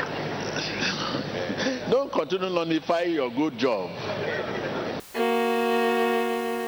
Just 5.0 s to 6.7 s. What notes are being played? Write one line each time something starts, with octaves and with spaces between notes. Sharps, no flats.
A#3 F#4